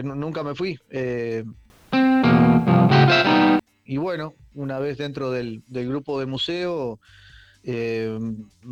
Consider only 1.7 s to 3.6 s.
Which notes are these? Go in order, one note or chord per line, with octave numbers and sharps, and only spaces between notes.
C4
E2 B2 A#3
C2 G2 F3
A2 C#3 F#4 G4
F4 C5 E5
G3 B3 D#4